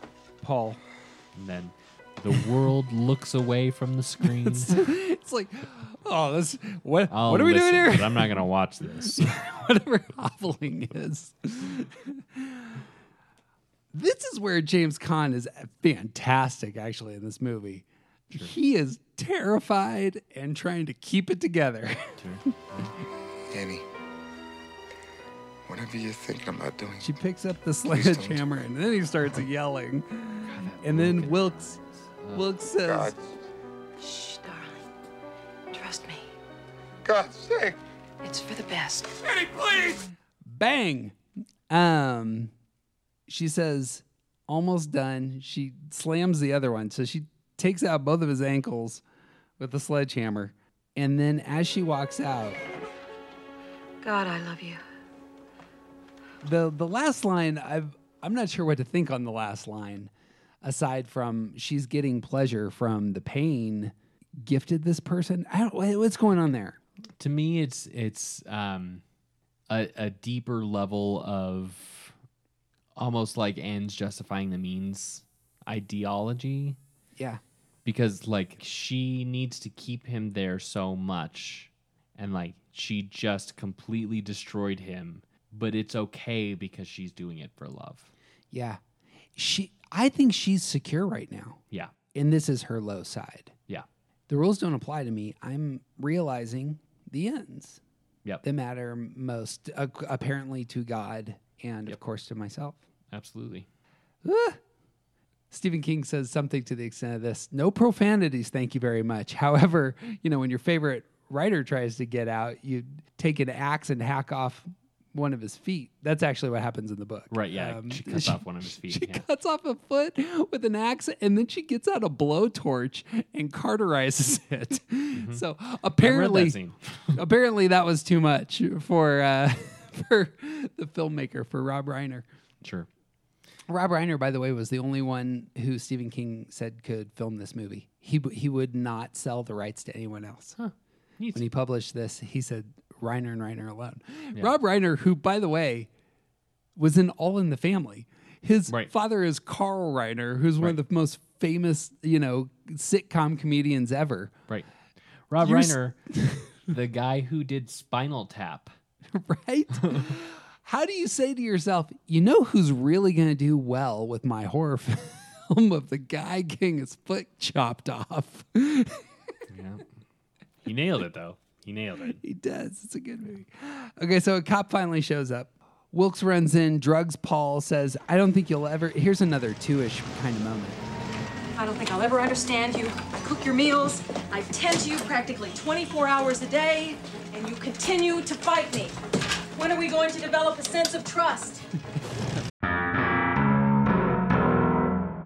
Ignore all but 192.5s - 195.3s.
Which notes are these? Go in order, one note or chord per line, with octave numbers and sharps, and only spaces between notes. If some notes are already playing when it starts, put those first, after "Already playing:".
F2
F2 A#2
C#2
F1 F#3
E1 B1